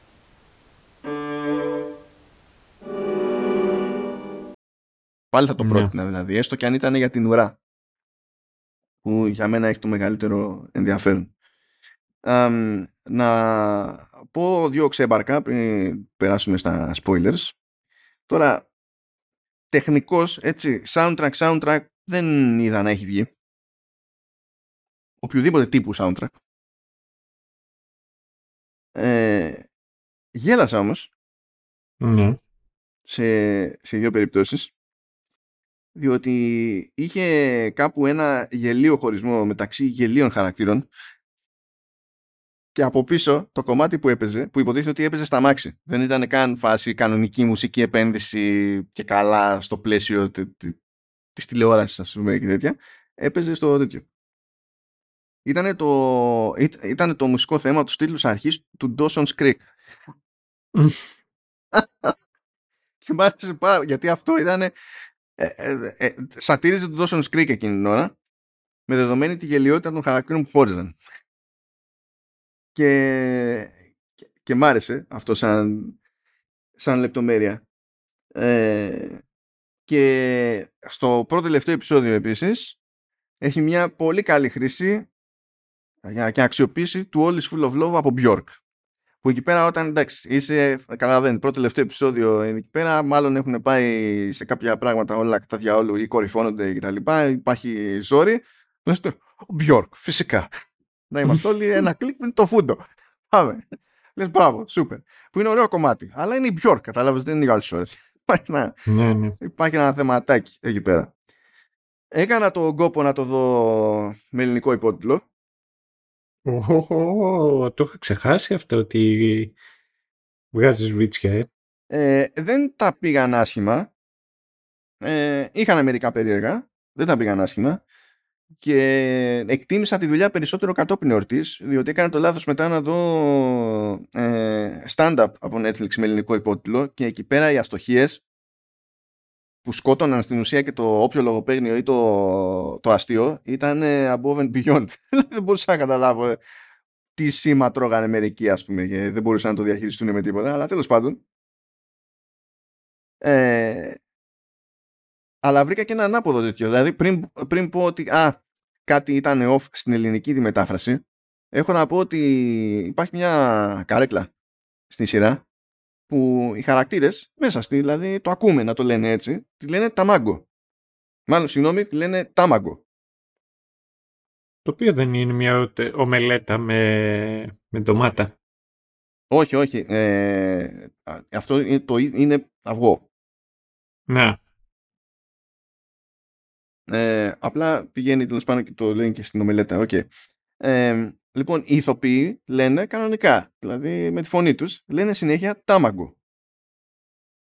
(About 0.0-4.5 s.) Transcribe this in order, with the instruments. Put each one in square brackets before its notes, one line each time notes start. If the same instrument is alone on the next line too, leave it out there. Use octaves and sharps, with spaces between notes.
[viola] D3
[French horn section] D4 B4
[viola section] D#3 G3 G#3 B3 F#4 D5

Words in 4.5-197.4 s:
Πάλι θα το ναι. πρότεινα δηλαδή, έστω και αν ήταν για την ουρά. Που για μένα έχει το μεγαλύτερο ενδιαφέρον. να πω δύο ξέμπαρκα πριν περάσουμε στα spoilers. Τώρα, τεχνικός, έτσι, soundtrack, soundtrack δεν είδα να έχει βγει. Οποιοδήποτε τύπου soundtrack. Ε, γέλασα όμως. Ναι. Σε, σε δύο περιπτώσεις διότι είχε κάπου ένα γελίο χωρισμό μεταξύ γελίων χαρακτήρων και από πίσω το κομμάτι που έπαιζε, που υποτίθεται ότι έπαιζε στα μάξι. Δεν ήταν καν φάση κανονική μουσική επένδυση και καλά στο πλαίσιο της τηλεόρασης, ας πούμε, και τέτοια. Έπαιζε στο τέτοιο. Ήταν το, ήτανε το μουσικό θέμα του στήλους αρχής του Dawson's Creek. και μ' άρεσε πάρα γιατί αυτό ήταν ε, ε, ε, σατήριζε το Dawson's Creek εκείνη την ώρα με δεδομένη τη γελιότητα των χαρακτήρων που χώριζαν. Και, και, και μ' άρεσε αυτό σαν, σαν λεπτομέρεια. Ε, και στο πρώτο τελευταίο επεισόδιο επίσης έχει μια πολύ καλή χρήση και αξιοποίηση του All is Full of Love από Bjork. Που εκεί πέρα όταν εντάξει είσαι, καταλαβαίνει, πρώτο τελευταίο επεισόδιο εκεί πέρα, μάλλον έχουν πάει σε κάποια πράγματα όλα τα διαόλου ή κορυφώνονται κτλ. Υπάρχει ζόρι. Ο Bjork, φυσικά. Να είμαστε όλοι ένα κλικ με το φούντο. Πάμε. Λες μπράβο, σούπερ. Που είναι ωραίο κομμάτι. Αλλά είναι η Bjork, κατάλαβες, δεν είναι οι άλλες ώρες. Υπάρχει ένα, Ναι, ναι. υπάρχει ένα θεματάκι εκεί πέρα. Έκανα τον κόπο να το δω με ελληνικό υπότιτλο. Ω, το είχα ξεχάσει αυτό ότι βγάζεις βίτσια, ε. Ε, δεν τα πήγαν άσχημα. Ε, είχαν μερικά περίεργα. Δεν τα πήγαν άσχημα. Και εκτίμησα τη δουλειά περισσότερο κατόπιν εορτής, διότι έκανα το λάθος μετά να δω ε, stand-up από Netflix με ελληνικό υπότιτλο και εκεί πέρα οι αστοχίες που σκότωναν στην ουσία και το όποιο λογοπαίγνιο ή το, το αστείο ήταν ε, above and beyond. δεν μπορούσα να καταλάβω ε, τι σήμα τρώγανε μερικοί ας πούμε και δεν μπορούσαν να το διαχειριστούν με τίποτα αλλά τέλος πάντων ε, αλλά βρήκα και ένα ανάποδο τέτοιο δηλαδή πριν, πριν πω ότι α, κάτι ήταν off στην ελληνική τη μετάφραση έχω να πω ότι υπάρχει μια καρέκλα στη σειρά που οι χαρακτήρες μέσα στη, δηλαδή το ακούμε να το λένε έτσι, τη λένε ταμάγκο. Μάλλον, συγγνώμη, τη λένε τάμαγκο. Το οποίο δεν είναι μια οτε- ομελέτα με, με ντομάτα. Όχι, όχι. Ε, α, αυτό είναι, το, ί- είναι αυγό. Να, Ε, απλά πηγαίνει τέλος πάντων και το λένε και στην ομελέτα. Οκ. Ε, λοιπόν, οι ηθοποιοί λένε κανονικά. Δηλαδή με τη φωνή τους λένε συνέχεια τάμαγκο.